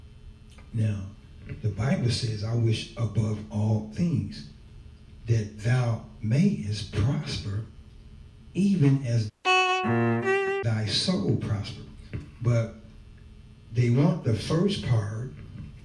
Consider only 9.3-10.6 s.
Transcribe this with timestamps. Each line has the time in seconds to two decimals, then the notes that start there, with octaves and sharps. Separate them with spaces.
9.44 F#4
9.84 A#2
10.25 G4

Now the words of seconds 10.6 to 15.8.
thy soul prosper. But they want the first part